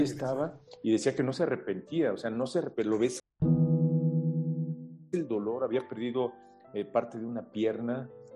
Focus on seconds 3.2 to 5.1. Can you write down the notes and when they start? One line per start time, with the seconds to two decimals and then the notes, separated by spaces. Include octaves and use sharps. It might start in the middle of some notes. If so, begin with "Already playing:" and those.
3.42 D#3 E3 B3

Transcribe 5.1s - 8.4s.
el dolor, había perdido eh, parte de una pierna,